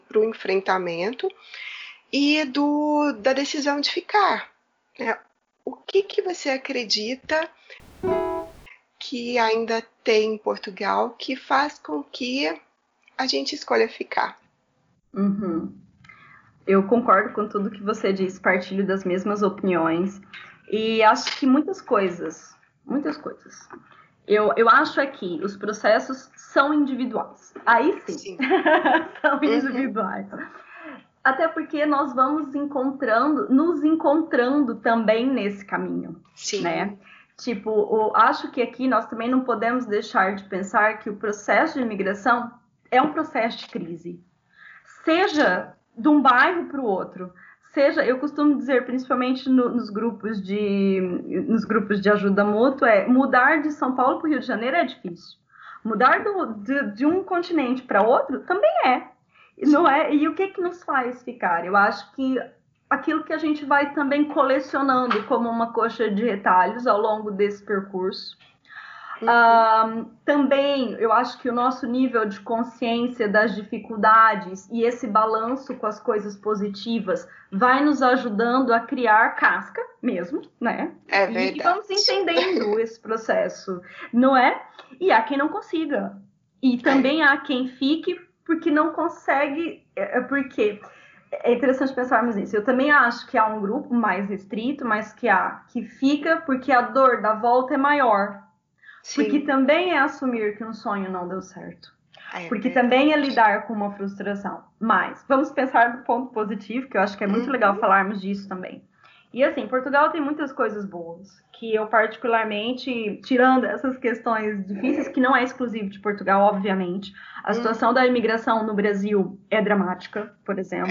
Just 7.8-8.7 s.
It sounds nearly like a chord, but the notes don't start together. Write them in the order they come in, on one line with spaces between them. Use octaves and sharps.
F#4 E4 G#4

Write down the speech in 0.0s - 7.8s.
para o enfrentamento e do, da decisão de ficar. Né? O que, que você acredita